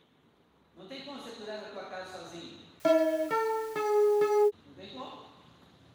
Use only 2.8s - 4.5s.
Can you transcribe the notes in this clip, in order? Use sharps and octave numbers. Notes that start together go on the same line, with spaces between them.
D#4
A4
G#4
G#4